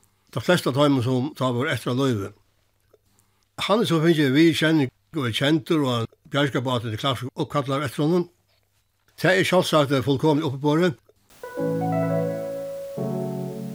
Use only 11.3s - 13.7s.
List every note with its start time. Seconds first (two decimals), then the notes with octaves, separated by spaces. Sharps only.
11.43 B4
11.57 A2 E3 A3 C#4 E4 C#5
11.81 F#5
11.92 E5
12.03 B4
12.10 C#5
12.97 C#3 F#3 A3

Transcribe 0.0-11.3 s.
de flesta tøymen som tar vår etter løyve. Han er så finnje vi kjenner og er kjentur og bjarga at det er klart oppkallar etter honom. Det er selvsagt det fullkomlig oppebore,